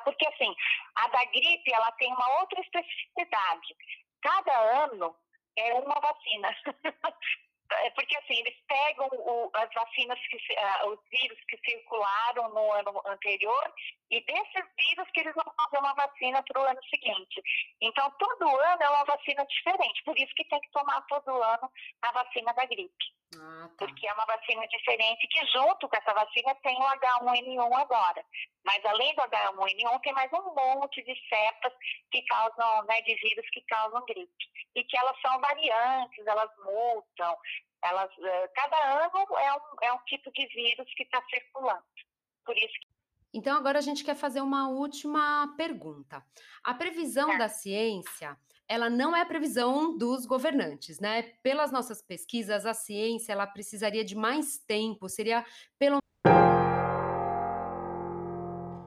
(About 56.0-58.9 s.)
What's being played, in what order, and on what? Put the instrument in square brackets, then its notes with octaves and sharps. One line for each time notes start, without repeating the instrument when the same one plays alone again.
[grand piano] F1 F3 G#4 A#4 C5 G5